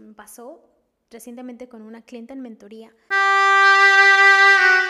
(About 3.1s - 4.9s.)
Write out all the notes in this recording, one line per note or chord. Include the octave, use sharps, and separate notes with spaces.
G4
F#4